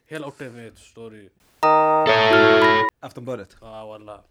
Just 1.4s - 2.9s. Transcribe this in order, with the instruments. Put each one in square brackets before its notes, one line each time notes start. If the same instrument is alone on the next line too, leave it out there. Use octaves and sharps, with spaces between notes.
[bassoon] D#3 [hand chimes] A#5 D#6
[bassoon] A3 [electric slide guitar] A4 C#5
[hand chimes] E4 F#4 F6
B5 A#6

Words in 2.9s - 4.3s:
Aftonbladet. Ja walla.